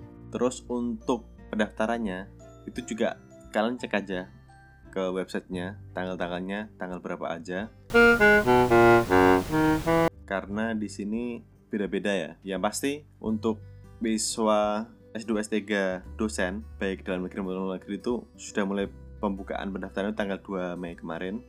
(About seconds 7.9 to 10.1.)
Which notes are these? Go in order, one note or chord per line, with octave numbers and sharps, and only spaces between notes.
A#3
G#3
B2
A#2
F#2
D#3
E3